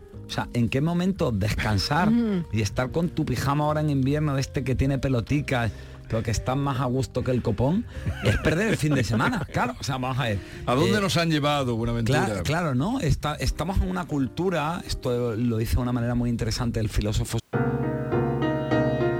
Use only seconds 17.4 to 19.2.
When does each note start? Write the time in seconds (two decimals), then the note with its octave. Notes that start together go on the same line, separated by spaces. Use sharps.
17.53 C#2 B2 A#3 B3
17.83 D#4
18.11 C#2 B2 A#3 F4
18.42 D#4
18.71 C#2 B2 A#3 D#4
19.01 F4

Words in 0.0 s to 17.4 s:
O sea, ¿en qué momento descansar y estar con tu pijama ahora en invierno de este que tiene peloticas, pero que está más a gusto que el copón? Es perder el fin de semana, claro. O sea, vamos a ver. ¿A dónde Eh, nos han llevado, Buenaventura? Claro, claro, ¿no? Está- estamos en una cultura, esto lo dice de una manera muy interesante el filósofo